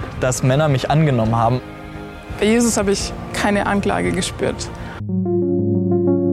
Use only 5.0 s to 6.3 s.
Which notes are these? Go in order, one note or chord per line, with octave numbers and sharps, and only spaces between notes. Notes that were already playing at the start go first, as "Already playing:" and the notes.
Already playing: G#2
F#3
F4
C#4
G#2
F#3
F4
C#4